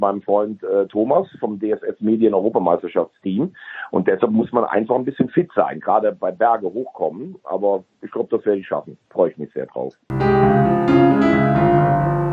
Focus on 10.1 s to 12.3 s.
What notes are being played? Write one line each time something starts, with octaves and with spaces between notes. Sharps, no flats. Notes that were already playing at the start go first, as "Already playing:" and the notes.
Already playing: C2
G#3 G4
C#2
F3
C#3 F4
G#3
E4
C#2
G1 F4
G1
F3